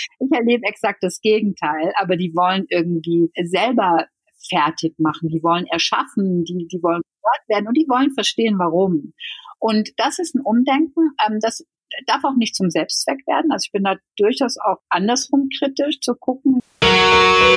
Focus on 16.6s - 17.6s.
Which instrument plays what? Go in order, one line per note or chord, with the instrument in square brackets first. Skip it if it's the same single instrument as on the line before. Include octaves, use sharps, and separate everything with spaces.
[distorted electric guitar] F#3 [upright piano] A#4
[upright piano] A#4
B4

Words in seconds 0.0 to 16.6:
Ich erlebe exakt das Gegenteil, aber die wollen irgendwie selber fertig machen, die wollen erschaffen, die, die wollen gehört werden und die wollen verstehen, warum. Und das ist ein Umdenken, ähm, das darf auch nicht zum Selbstzweck werden. Also ich bin da durchaus auch andersrum kritisch zu gucken.